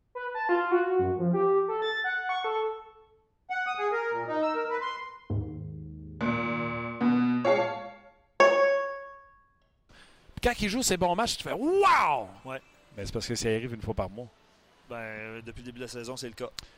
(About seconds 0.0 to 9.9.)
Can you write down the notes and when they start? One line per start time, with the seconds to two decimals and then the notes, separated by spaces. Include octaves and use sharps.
0.15 B4
0.34 A5
0.49 F4
0.71 F#4
0.99 F#2
1.18 F3
1.33 G4
1.68 A4
1.82 A6
2.04 F#5
2.29 C#6
2.44 A4
3.50 F#5
3.67 D#6
3.78 G#4
3.92 A#4
4.12 A#2
4.28 D#4
4.42 E6
4.55 A#4
4.70 B4
4.81 C6
5.30 D#2 G#2
6.21 A#2
7.01 B2 B3
7.45 A#2 G#3 C#5 F5 A5
8.40 C#5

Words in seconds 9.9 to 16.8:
Puis quand il joue ses bons matchs, tu fais Wow! Ben, c'est parce que ça arrive une fois par mois. Ben, euh, depuis le début de la saison, c'est le cas.